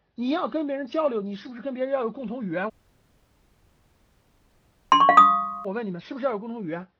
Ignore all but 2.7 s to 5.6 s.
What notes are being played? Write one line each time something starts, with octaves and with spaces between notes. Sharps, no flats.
C6
C#6
F5
D#6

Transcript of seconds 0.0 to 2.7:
你要跟别人交流，你是不是跟别人要有共同语言？